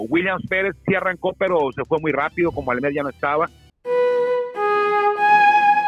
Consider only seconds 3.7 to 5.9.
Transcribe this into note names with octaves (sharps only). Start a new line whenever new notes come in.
B4
G#4
G#5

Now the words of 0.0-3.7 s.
Williams Pérez sí arrancó, pero se fue muy rápido, como Almer ya no estaba.